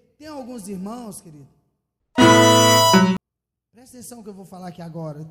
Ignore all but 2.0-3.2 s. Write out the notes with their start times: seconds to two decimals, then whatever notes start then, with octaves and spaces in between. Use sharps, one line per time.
2.18 A2 B3 E5 B5
2.93 F#3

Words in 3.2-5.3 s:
presta atenção que eu vou falar aqui agora.